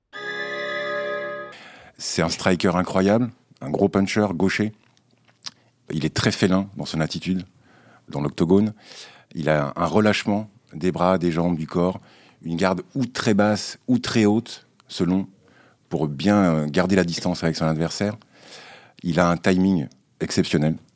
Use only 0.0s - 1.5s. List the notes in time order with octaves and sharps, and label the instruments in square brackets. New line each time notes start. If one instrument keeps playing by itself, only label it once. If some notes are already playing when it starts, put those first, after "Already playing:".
[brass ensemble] C#2 F3 D5 [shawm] G#4 [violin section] A6 B6